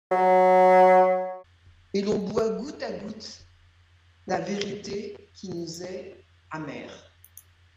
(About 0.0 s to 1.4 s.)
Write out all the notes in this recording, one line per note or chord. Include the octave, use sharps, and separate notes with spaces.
F#3